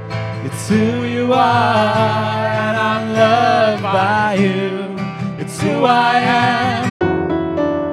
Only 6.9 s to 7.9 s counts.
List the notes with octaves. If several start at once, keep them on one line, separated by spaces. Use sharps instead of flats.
F#1 E2 C#3 E3 F#4
E4
D4